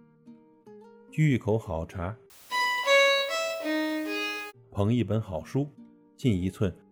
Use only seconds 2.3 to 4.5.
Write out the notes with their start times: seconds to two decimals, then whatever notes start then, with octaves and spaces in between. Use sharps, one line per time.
2.51 B5
2.85 C#5
3.31 E5
3.62 D#4
4.06 G#4